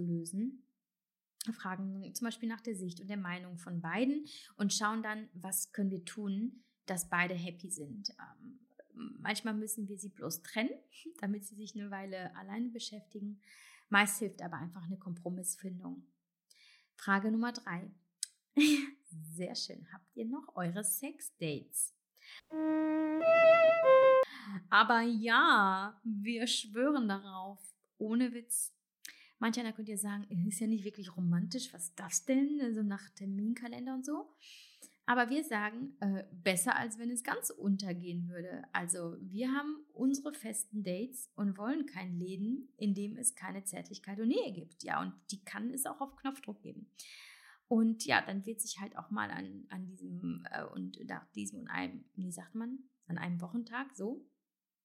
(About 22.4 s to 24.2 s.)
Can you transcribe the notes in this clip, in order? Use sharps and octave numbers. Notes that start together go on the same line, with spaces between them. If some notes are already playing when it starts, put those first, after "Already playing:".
D#4
E5
C5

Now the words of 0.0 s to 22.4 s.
lösen. Fragen zum Beispiel nach der Sicht und der Meinung von beiden und schauen dann, was können wir tun, dass beide happy sind. Ähm, manchmal müssen wir sie bloß trennen, damit sie sich eine Weile alleine beschäftigen. Meist hilft aber einfach eine Kompromissfindung. Frage Nummer drei. Sehr schön. Habt ihr noch eure Sex-Dates?